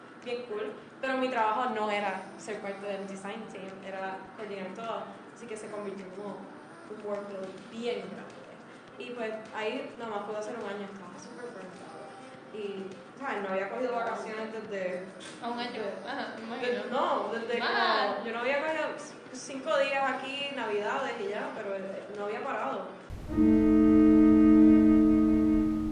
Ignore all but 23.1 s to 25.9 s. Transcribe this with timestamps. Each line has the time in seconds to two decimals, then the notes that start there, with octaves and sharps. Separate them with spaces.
23.29 A3 D#4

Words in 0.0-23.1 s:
bien cool, pero mi trabajo no era ser parte del design team, era coordinar todo, así que se convirtió como un workload bien grande. Y pues ahí nada más pude hacer un año, estaba súper cansado. Y, ¿sabes? No había cogido vacaciones desde... A un año. Ajá, desde- no, desde Más. como... Yo no había cogido cinco días aquí, navidades y ya, pero eh, no había parado.